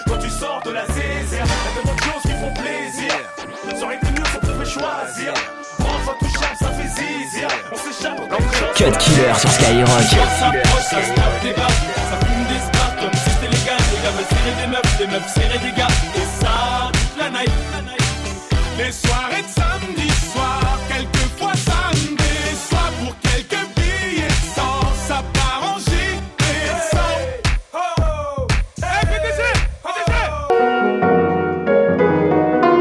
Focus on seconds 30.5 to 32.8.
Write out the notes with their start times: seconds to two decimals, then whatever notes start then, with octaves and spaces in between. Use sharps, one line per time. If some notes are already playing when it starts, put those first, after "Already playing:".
Already playing: F#4 A#4
30.59 B3
30.81 G#3
31.02 F2 F#4 A#4
31.24 D#3
31.45 B3
31.66 G#3 A#4 C#5
31.88 F2
31.99 G#4 B4
32.09 D#3
32.31 D#4 F#4
32.52 B3
32.63 F4